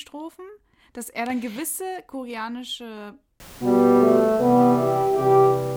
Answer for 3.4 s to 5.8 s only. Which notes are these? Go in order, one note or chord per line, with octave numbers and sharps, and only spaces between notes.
B2 G3 B3
A3
C3 E3 G3 B3
E4 G4
C3 E3 G3 E4 G4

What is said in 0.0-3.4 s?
Strophen, dass er dann gewisse koreanische